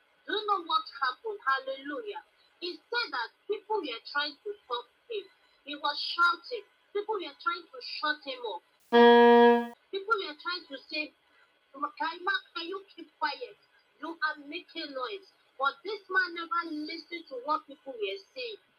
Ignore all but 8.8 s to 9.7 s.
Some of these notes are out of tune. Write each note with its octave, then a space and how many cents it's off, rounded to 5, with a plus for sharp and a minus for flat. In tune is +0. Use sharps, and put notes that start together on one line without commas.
A#3 +30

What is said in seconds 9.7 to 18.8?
People were trying to say, Kaima, can you keep quiet? You are making noise. But this man never listened to what people were saying.